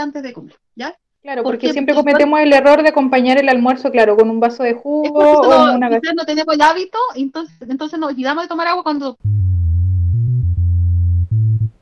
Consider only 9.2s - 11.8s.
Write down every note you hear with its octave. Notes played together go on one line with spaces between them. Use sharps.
G#2
F#2
F2
E2
F2
F#2
F2
A#2
B2
F2
F2
A2
A2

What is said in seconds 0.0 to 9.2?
antes de comer, ¿ya? Claro, porque, siempre cometemos el error de acompañar el almuerzo, claro, con un vaso de jugo o una no tenemos el hábito, entonces, entonces nos olvidamos de tomar agua cuando